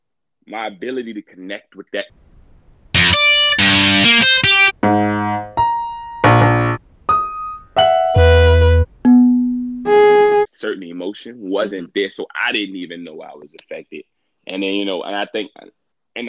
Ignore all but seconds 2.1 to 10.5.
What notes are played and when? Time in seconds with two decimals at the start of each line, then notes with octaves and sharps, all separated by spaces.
2.95 F2
3.14 D5
3.60 G2
4.04 A#3
4.22 C5
4.44 G4
4.83 G#2
5.57 A#5
6.24 A#1
6.41 A#1
7.09 D#6
7.76 E5 F#5 F#7
8.16 E2 B4
9.05 B3
9.88 G#4